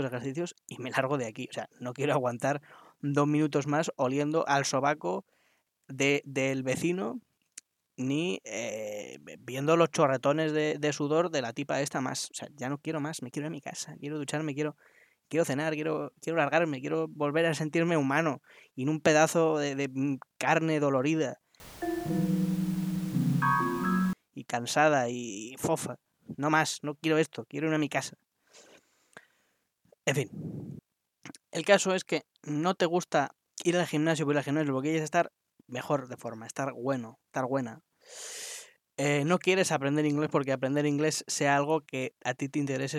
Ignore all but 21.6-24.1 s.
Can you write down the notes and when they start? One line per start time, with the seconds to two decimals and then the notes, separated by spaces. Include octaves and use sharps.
21.82 E4 F4 F5 A6
22.05 D#3 E3 F#3 G3 D#4 B4
23.13 C#3 E3 F3 G3 B3 C#4
23.42 A#5 B5 C#6 D#6 G6 G#6
23.60 A#3 C4 F4
23.81 F#3 A#3 E6 G#6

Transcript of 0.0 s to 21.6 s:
ejercicios y me largo de aquí. O sea, no quiero aguantar dos minutos más oliendo al sobaco de, del vecino ni eh, viendo los chorretones de, sudor de la tipa esta más. O sea, ya no quiero más, me quiero ir a mi casa, quiero ducharme, quiero, quiero cenar, quiero, quiero largarme, quiero volver a sentirme humano y en un pedazo de, de carne dolorida